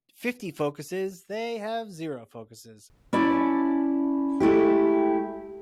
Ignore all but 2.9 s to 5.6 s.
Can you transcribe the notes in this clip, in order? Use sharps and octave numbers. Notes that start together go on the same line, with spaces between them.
C#4 E4 D5 A5
G#3 A3 E4 G4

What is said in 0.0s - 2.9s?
50 focuses, they have zero focuses.